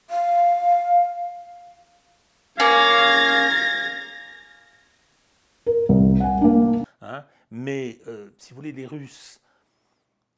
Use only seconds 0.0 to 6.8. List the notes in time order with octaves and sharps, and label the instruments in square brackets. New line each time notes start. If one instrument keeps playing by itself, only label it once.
[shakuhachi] F5
[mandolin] A#3 C#4 [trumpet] F5 [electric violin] G#6 A#6
[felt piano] A#4
C2
F#5 G#5
A#3 D4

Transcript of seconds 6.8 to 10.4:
hein. mais euh, si vous voulez, les Russes,